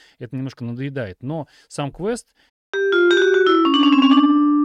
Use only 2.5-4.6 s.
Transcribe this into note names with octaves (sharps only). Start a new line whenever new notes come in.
G4
F4
G4
F#4
G4
F#4
E4
C#4
D4
C#4
C4
C#4
D4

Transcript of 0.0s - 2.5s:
это немножко надоедает. Но сам квест